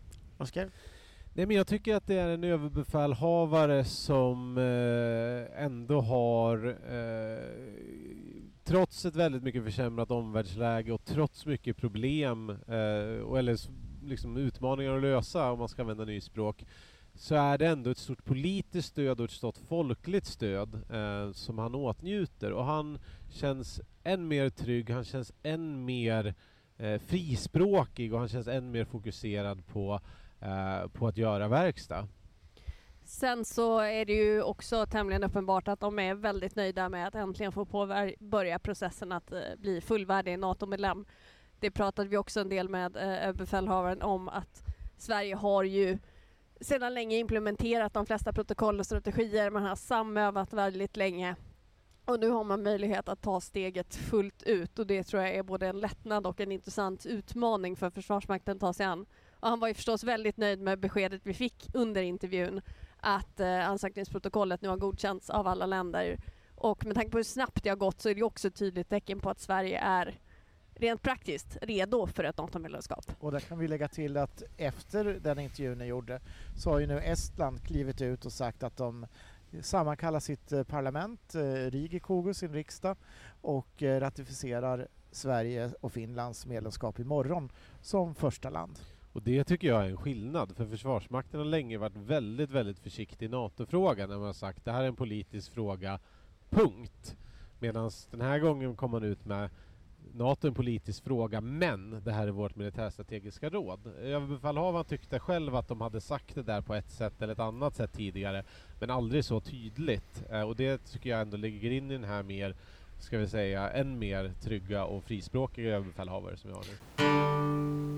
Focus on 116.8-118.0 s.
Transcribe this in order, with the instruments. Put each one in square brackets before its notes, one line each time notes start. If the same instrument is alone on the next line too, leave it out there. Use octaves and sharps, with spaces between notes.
[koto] D3 G3 D4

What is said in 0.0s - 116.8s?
Oskar? Nej, men jag tycker att det är en överbefälhavare som eh, ändå har eh, trots ett väldigt mycket försämrat omvärldsläge och trots mycket problem eh, och, eller liksom utmaningar att lösa om man ska använda nyspråk så är det ändå ett stort politiskt stöd och ett stort folkligt stöd eh, som han åtnjuter. Och han känns än mer trygg, han känns än mer eh, frispråkig och han känns än mer fokuserad på, eh, på att göra verkstad. Sen så är det ju också tämligen uppenbart att de är väldigt nöjda med att äntligen få påbörja processen att eh, bli fullvärdig NATO-medlem. Det pratade vi också en del med eh, överbefälhavaren om att Sverige har ju sedan länge implementerat de flesta protokoll och strategier. Man har samövat väldigt länge och nu har man möjlighet att ta steget fullt ut och det tror jag är både en lättnad och en intressant utmaning för Försvarsmakten att ta sig an. Och han var ju förstås väldigt nöjd med beskedet vi fick under intervjun att eh, ansökningsprotokollet nu har godkänts av alla länder. Och med tanke på hur snabbt det har gått så är det också ett tydligt tecken på att Sverige är rent praktiskt redo för ett NATO-medlemskap. Och där kan vi lägga till att efter den intervjun ni gjorde så har ju nu Estland klivit ut och sagt att de sammankallar sitt eh, parlament, eh, Rigi Rigikogu, sin riksdag och eh, ratificerar Sverige och Finlands medlemskap imorgon som första land. Och det tycker jag är en skillnad, för Försvarsmakten har länge varit väldigt, väldigt försiktig i NATO-frågan när man har sagt det här är en politisk fråga, punkt. Medan den här gången kom man ut med NATO är en politisk fråga, men det här är vårt militärstrategiska råd. Överbefälhavaren tyckte själv att de hade sagt det där på ett sätt eller ett annat sätt tidigare, men aldrig så tydligt. Eh, och det tycker jag ändå ligger in i den här mer ska vi säga, än mer trygga och frispråkiga överbefälhavare som vi har